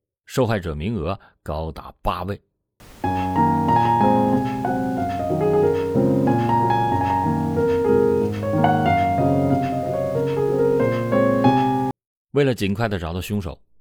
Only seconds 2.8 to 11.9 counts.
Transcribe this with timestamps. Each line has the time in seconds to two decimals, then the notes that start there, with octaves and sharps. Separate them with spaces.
3.04 F#2 G#5
3.36 D#3 A#3 A#5
3.68 A#2 A#5
3.76 G#5
3.85 A#5
4.01 G#3 C4 G#5
4.33 C3 G#5
4.65 F#3 C4 F#5
4.97 F#2 F5
5.19 D#5
5.30 D#3 F#3
5.41 G#4
5.53 G#4
5.62 F#2 A#4
5.95 C#3 F3 G#3 C4
6.27 A#2 G#5
6.49 A#5
6.59 F#3 A#3
6.70 G#5
6.91 F#2 A#5
7.01 G#5
7.10 A#5
7.24 D#3 A#3 G#5
7.56 F2 A#4
7.85 G#4
7.89 C3 F3 G#3 A#4
8.21 G#2
8.43 C#5
8.53 D#3 A#3
8.64 F#5
8.86 F#2 F5
9.18 C#3 F#3 C4 D#5
9.50 C3 F5
9.72 D#5
9.83 F#3 C4 D#5
9.94 C#5
10.15 C#3 A#4
10.37 G#4
10.48 F#3 C4
10.59 A#4
10.80 A#2 C5
11.12 G#3 C4 C#5
11.44 C3 G#5